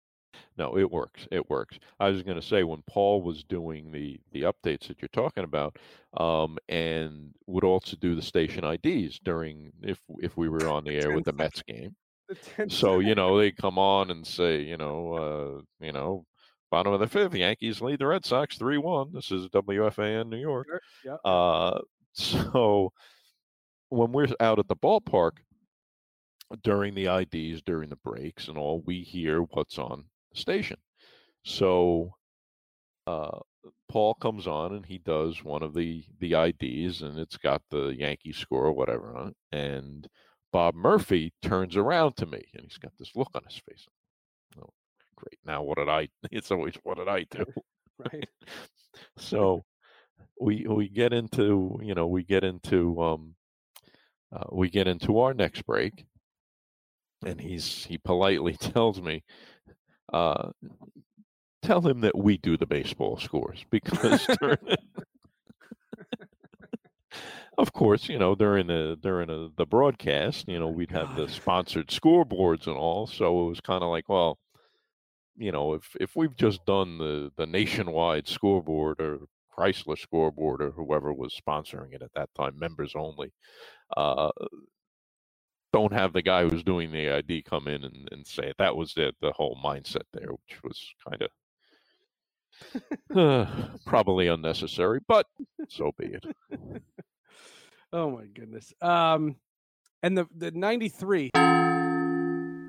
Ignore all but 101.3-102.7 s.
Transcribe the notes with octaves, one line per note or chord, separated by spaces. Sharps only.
E3 C#4 F4 A6